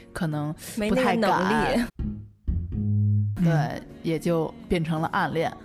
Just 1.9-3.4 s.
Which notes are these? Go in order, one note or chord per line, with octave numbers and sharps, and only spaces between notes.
G#2
F2
G#2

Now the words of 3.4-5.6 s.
对，也就变成了暗恋。